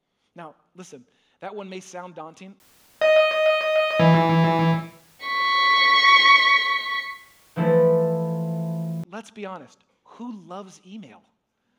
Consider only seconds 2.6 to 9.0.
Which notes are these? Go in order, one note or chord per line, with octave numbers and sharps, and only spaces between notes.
D#5
E3
C#6 B6
E3 F3 A3 E4 A4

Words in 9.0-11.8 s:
Let's be honest. Who loves email?